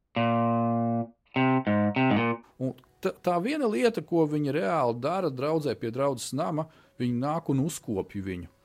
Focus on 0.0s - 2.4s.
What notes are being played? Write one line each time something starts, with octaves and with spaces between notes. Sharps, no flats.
A#2
C3
G#2
C3
G#2
A#2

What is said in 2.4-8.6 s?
Un tā, tā viena lieta, ko viņi reāli dara, draudzē pie draudzes nama, viņi nāk un uzkopja viņu.